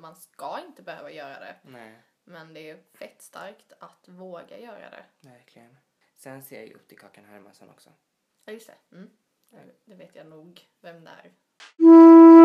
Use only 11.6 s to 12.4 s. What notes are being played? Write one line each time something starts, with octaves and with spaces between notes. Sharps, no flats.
E4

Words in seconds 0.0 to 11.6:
man ska inte behöva göra det. Nej. Men det är fett starkt att våga göra det. Verkligen. Sen ser jag ju upp till Kakan Hermansson också. Ja, just det. Mm. Det vet jag nog vem det är.